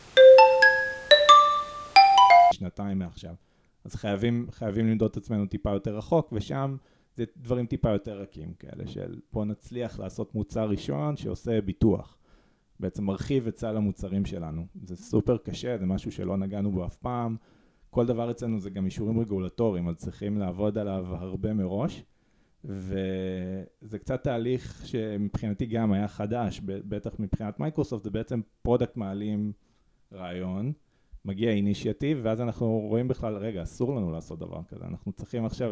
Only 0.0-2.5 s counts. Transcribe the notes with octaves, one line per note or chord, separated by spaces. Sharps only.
C5
A5
G#6
D5
D6
G5
B5
F5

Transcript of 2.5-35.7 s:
שנתיים מעכשיו. אז חייבים, חייבים למדוד את עצמנו טיפה יותר רחוק, ושם זה דברים טיפה יותר רכים כאלה, של בוא נצליח לעשות מוצר ראשון שעושה ביטוח. בעצם מרחיב את סל המוצרים שלנו. זה סופר קשה, זה משהו שלא נגענו בו אף פעם. כל דבר אצלנו זה גם אישורים רגולטוריים, אז צריכים לעבוד עליו הרבה מראש. וזה קצת תהליך שמבחינתי גם היה חדש, בטח מבחינת מייקרוסופט, זה בעצם product מעלים רעיון, מגיע initiative, ואז אנחנו רואים בכלל, רגע, אסור לנו לעשות דבר כזה, אנחנו צריכים עכשיו